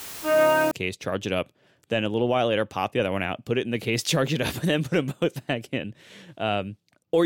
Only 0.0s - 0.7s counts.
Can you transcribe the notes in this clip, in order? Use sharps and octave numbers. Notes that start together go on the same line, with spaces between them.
C#3 F3 D#4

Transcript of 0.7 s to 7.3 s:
case, charge it up. Then a little while later, pop the other one out, put it in the case, charge it up, and then put them both back in. Um, or